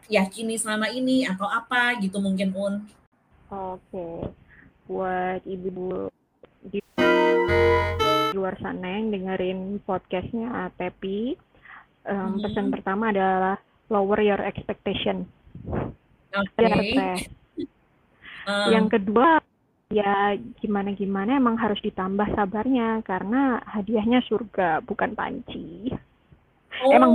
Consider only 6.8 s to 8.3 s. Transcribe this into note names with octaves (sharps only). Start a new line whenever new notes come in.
F#3 C4 D#4 F4 A#4 B5
F1 G#3
C#3 D#4 A4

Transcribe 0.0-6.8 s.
yakini selama ini atau apa gitu mungkin Un. Oke, buat ibu-ibu di